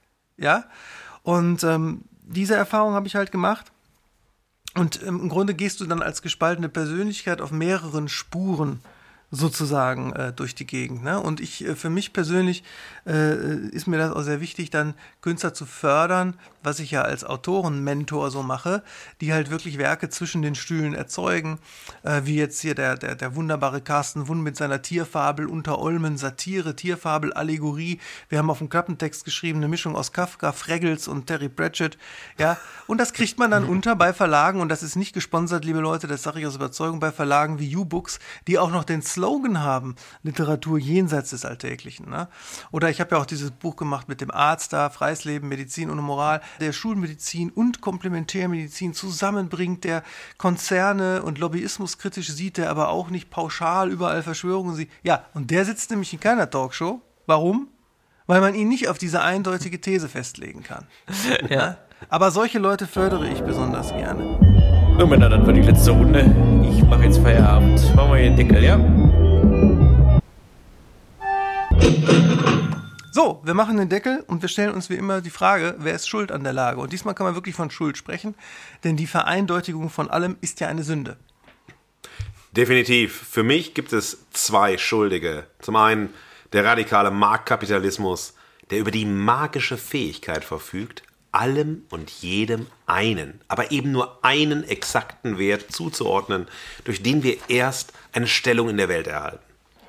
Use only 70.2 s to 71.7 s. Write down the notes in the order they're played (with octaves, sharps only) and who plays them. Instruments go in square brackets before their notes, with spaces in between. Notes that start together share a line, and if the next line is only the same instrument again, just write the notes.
[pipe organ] G4 [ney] G5 [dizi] A5